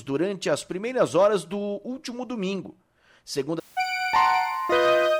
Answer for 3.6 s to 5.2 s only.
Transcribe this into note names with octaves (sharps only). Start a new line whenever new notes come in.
F#5 D7
A5 A#5 C6
F4 B4 D#5 D#6 G6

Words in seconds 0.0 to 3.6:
durante as primeiras horas do último domingo. Segundo